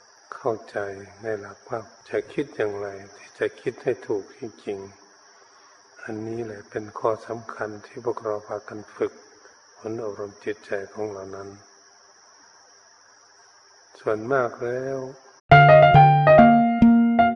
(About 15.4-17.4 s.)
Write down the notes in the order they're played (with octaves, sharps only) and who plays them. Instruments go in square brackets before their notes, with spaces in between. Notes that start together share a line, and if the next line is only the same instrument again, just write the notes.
[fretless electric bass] D3 [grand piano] F5
[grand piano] D#5
F5
[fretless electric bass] D3 [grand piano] G5
[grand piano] D#5
[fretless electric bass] A#3 [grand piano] F5
[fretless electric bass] A#3
[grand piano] F5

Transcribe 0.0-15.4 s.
เข้าใจในหลักว่าจะคิดอย่างไร ที่จะคิดให้ถูกจริงๆ อันนี้แหละเป็นข้อสำคัญที่พวกเราพากันฝึกผลอบรมจิตใจของเรานั้นส่วนมากแล้ว